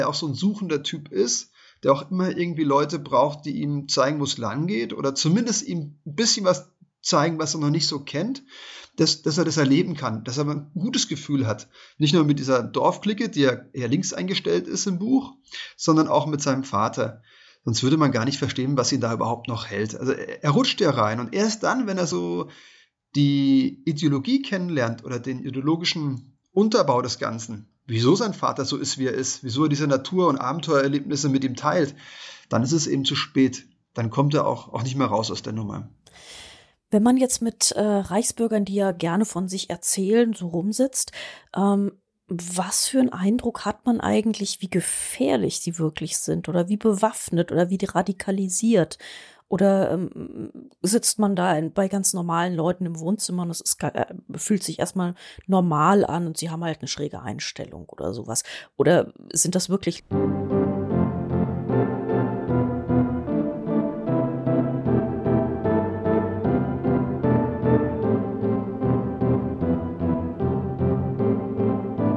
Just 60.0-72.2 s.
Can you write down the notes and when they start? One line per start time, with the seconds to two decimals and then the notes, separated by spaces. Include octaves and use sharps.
60.11 G2 D3 G3 C4
60.50 G2 D3 G3 C4
60.90 F2 C3 F3 A3
61.30 F2 C3 F3 A3
61.69 B2 G3 C4 F4 A4
62.09 B2 G3 C4 F4 A4
62.48 E2 B2 B3 F4
62.88 E2 B2 B3 F4
63.27 E3 A3 D4
63.66 E3 A3 D4
64.07 C3 E3 B3 E4
64.46 C3 E3 B3 E4
64.85 E2 B2 A3 E4 G4
65.25 E2 B2 A3 E4 G4
65.64 G2 E3 A3 E4 A4
66.04 G2 E3 A3 E4 A4
66.44 E2 C3 G3 B3 F4
66.84 E2 C3 G3 B3 F4
67.23 E2 B2 A3 D4 A4
67.62 E2 B2 A3 D4 A4
68.02 A2 G3 C4
68.41 A2 G3 C4
68.81 E2 B2 G3 C4
69.21 E2 B2 G3 C4
69.61 F2 E3 B3
70.00 F2 E3 B3
70.40 F2 C3 G3
70.79 F2 C3 G3
71.19 A2 G3 C4
71.58 A2 G3 C4
71.98 A2 E3 B3 D4